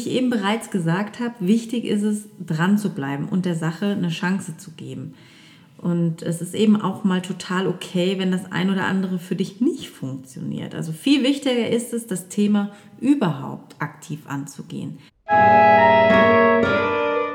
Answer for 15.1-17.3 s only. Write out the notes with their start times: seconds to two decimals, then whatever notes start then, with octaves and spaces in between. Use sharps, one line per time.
15.29 G2 A#2 G#4 E5 G#5
15.78 A#5
16.10 A#3 A#4 C#5
16.63 D4 A#4 B4 D5 D#5